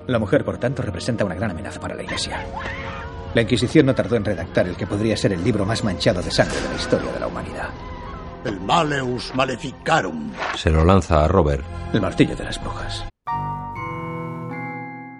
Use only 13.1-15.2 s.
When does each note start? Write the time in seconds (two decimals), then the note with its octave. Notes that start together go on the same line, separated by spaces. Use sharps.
13.27 G1 D3 F#5 A#5 D6
13.76 B2 E3 E4 C6 C#7
14.49 C4 G#5 C7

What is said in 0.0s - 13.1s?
La mujer, por tanto, representa una gran amenaza para la iglesia. La Inquisición no tardó en redactar el que podría ser el libro más manchado de sangre de la historia de la humanidad. El Maleus Maleficarum. Se lo lanza a Robert. El martillo de las brujas.